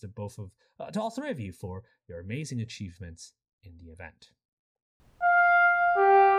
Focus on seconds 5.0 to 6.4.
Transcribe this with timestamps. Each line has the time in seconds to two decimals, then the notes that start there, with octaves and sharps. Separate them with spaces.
5.23 F5
5.96 G4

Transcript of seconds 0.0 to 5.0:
to both of uh, to all three of you for your amazing achievements in the event.